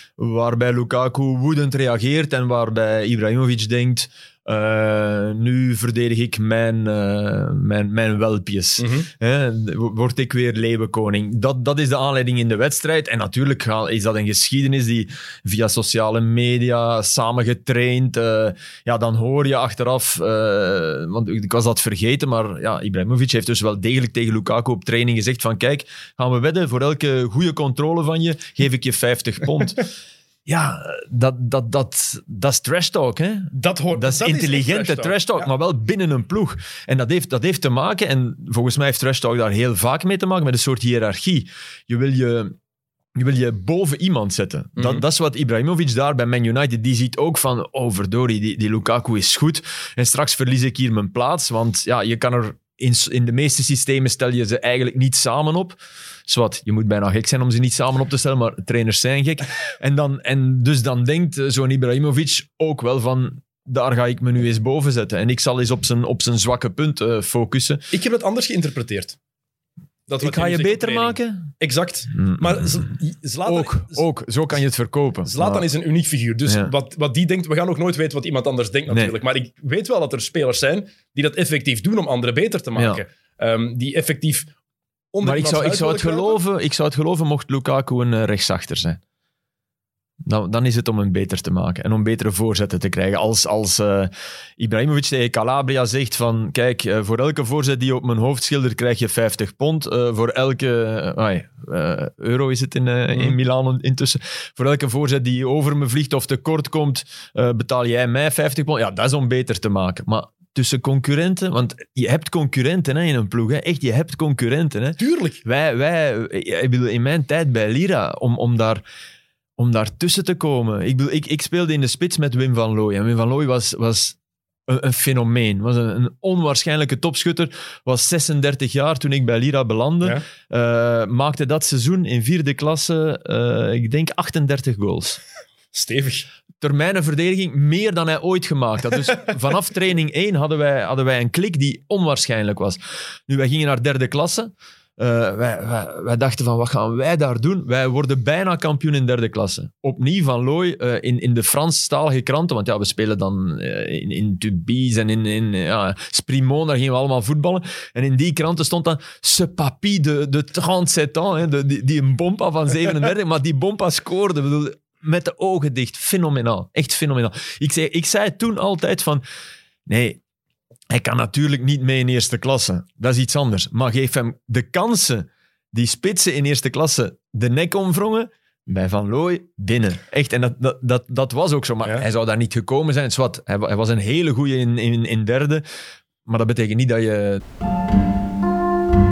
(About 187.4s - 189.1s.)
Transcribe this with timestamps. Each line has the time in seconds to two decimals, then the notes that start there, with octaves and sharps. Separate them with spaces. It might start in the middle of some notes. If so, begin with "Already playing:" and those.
187.61 F#3 F5 A5
187.88 G3 D4
188.42 F4
188.89 C#2 G2 F5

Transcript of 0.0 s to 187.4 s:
Waarbij Lukaku woedend reageert en waarbij Ibrahimovic denkt... Uh, nu verdedig ik mijn, uh, mijn, mijn welpjes. Mm -hmm. word ik weer leeuwenkoning. Dat, dat is de aanleiding in de wedstrijd. En natuurlijk is dat een geschiedenis die via sociale media samengetraind. Uh, ja, dan hoor je achteraf, want ik was dat vergeten, maar ja, Ibrahimovic heeft dus wel degelijk tegen Lukaku op training gezegd van kijk, gaan we wedden, voor elke goede controle van je geef ik je 50 pond. Ja, dat, dat, dat, dat is trash talk. Hè? Dat, hoort, dat is dat intelligente is trash talk, trash talk ja. maar wel binnen een ploeg. En dat heeft, dat heeft te maken, en volgens mij heeft trash talk daar heel vaak mee te maken, met een soort hiërarchie. Je wil je, je, wil je boven iemand zetten. Mm -hmm. dat, dat is wat Ibrahimovic daar bij Man United, die ziet ook van, oh verdorie, die, die Lukaku is goed. En straks verlies ik hier mijn plaats, want ja, je kan er in, in de meeste systemen stel je ze eigenlijk niet samen op. Zwat, je moet bijna gek zijn om ze niet samen op te stellen, maar trainers zijn gek. En, dan, en dus dan denkt zo'n Ibrahimovic ook wel van, daar ga ik me nu eens boven zetten. En ik zal eens op zijn, op zijn zwakke punt uh, focussen. Ik heb het anders geïnterpreteerd. Dat ik ga je beter maken? Exact. Mm. Maar Zlatan... Ook, ook, zo kan je het verkopen. Zlatan is een uniek figuur. Dus ja. wat, wat die denkt, we gaan ook nooit weten wat iemand anders denkt natuurlijk. Nee. Maar ik weet wel dat er spelers zijn die dat effectief doen om anderen beter te maken. Ja. Um, die effectief maar ik zou, ik, zou het geloven, ik zou het geloven mocht Lukaku een uh, rechtsachter zijn. Dan, dan is het om hem beter te maken en om betere voorzetten te krijgen. Als, als uh, Ibrahimovic tegen Calabria zegt van kijk, uh, voor elke voorzet die je op mijn hoofd schildert krijg je 50 pond. Uh, voor elke euro is het in, in Milaan intussen. Voor elke voorzet die over me vliegt of tekort komt, betaal jij mij 50 pond. Ja, dat is om beter te maken. Maar tussen concurrenten. Want je hebt concurrenten hè, in een ploeg. Hè. Echt, je hebt concurrenten. Hè. Tuurlijk. Wij, wij, ik bedoel, in mijn tijd bij Lira, om, om daar om daar tussen te komen. Ik, bedoel, ik, ik speelde in de spits met Wim van Looy. En Wim van Looy was, was een, een fenomeen. Was een, een, onwaarschijnlijke topschutter. Was 36 jaar toen ik bij Lira belandde. Ja. Uh, maakte dat seizoen in vierde klasse, uh, ik denk, 38 goals. Stevig. termijnenverdediging meer dan hij ooit gemaakt had. Dus vanaf training 1 hadden wij, hadden wij een klik die onwaarschijnlijk was. Nu, wij gingen naar derde klasse. Uh, wij, wij, dachten van, wat gaan wij daar doen? Wij worden bijna kampioen in derde klasse. Opnieuw van Looy uh, in, in de Franstalige kranten, want ja, we spelen dan uh, in, in en in, in ja, daar gingen we allemaal voetballen. En in die kranten stond dan ce papy de, de 37 ans, hè, de, die, die een bompa van 37, maar die bompa scoorde. Bedoel, met de ogen dicht. Fenomenaal. Echt fenomenaal. Ik zei, ik zei toen altijd van, nee, hij kan natuurlijk niet mee in eerste klasse. Dat is iets anders. Maar geef hem de kansen die spitsen in eerste klasse de nek omvrongen. Bij Van Looy binnen. Echt. En dat, dat, dat, dat was ook zo. Maar hij zou daar niet gekomen zijn. Zwat, hij, hij was een hele goede in, in, in derde. Maar dat betekent niet dat je...